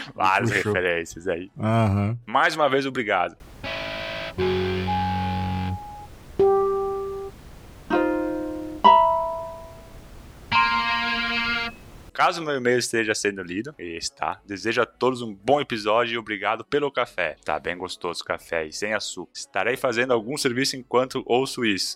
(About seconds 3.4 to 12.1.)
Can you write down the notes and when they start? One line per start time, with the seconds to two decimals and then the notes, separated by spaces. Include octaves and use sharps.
3.64 C#4 E4
4.38 F#2 F#4 G#4
4.87 G#5
6.39 G4
7.90 D#4 F4 C5
8.84 E5 A#5 B5
10.53 A#3 A#5 C6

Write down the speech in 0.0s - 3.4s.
várias puxou. referências aí. Aham. Mais uma vez, obrigado.